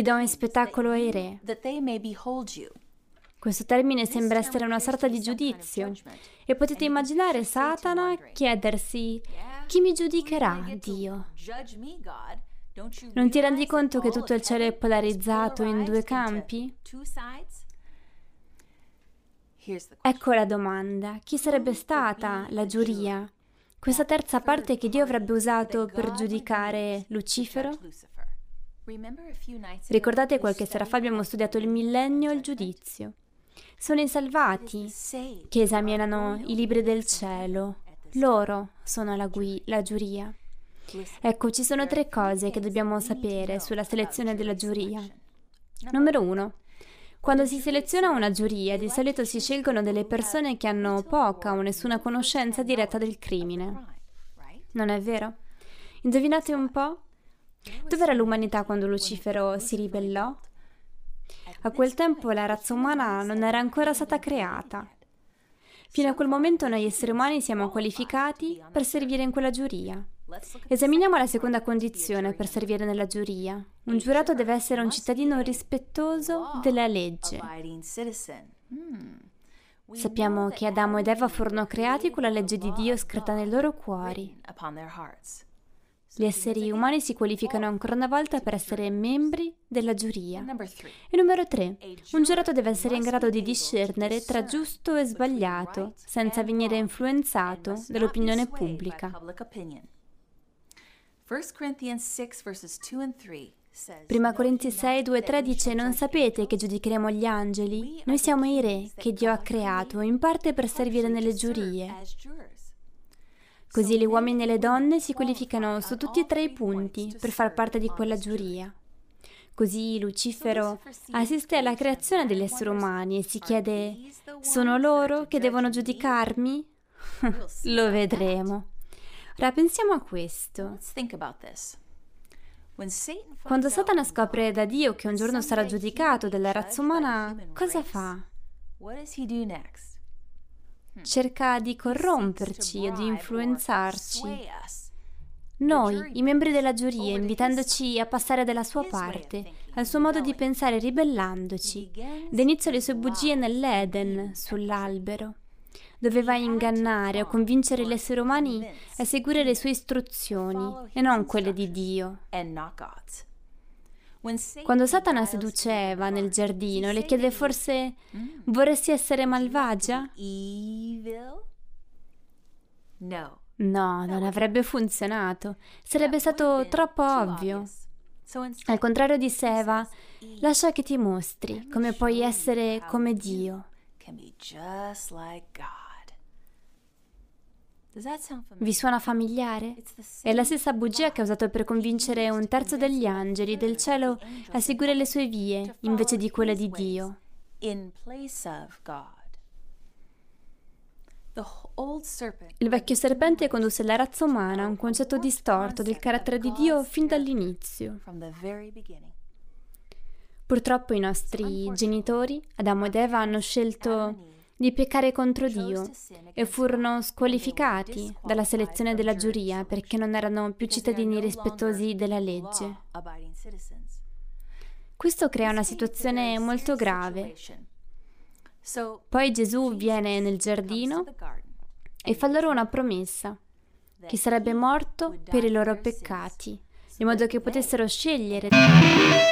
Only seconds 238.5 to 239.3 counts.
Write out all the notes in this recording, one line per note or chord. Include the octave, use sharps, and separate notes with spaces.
C4 E5
E2
D4 E4
D#4 G4
E5